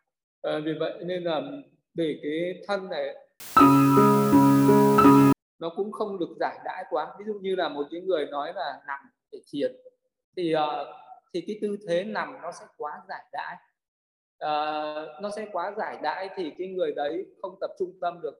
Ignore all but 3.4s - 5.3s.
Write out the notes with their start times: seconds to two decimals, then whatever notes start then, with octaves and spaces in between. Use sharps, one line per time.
3.57 E6
3.60 C#3 D#6
3.97 G#3
4.32 C#3
4.68 G#3
4.98 E6
5.04 C#3 D#6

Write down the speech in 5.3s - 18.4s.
nó cũng không được giải đãi quá. Ví dụ như là một cái người nói là nằm để thiền thì uh, thì cái tư thế nằm nó sẽ quá giải đãi. Uh, nó sẽ quá giải đãi thì cái người đấy không tập trung tâm được